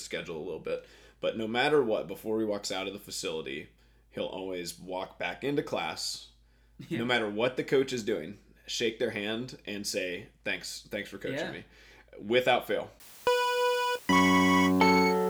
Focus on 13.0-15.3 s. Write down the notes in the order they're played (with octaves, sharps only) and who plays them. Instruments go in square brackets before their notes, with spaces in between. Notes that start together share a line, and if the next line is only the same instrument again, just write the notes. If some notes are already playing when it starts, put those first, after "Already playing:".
[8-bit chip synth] B4
[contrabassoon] F#2 [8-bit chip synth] B5 C#6
[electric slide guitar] F#3 A4 A5 [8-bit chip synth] C#7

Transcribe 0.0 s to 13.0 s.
schedule a little bit. But no matter what before he walks out of the facility he'll always walk back into class no matter what the coach is doing shake their hand and say thanks thanks for coaching Yeah. me without fail.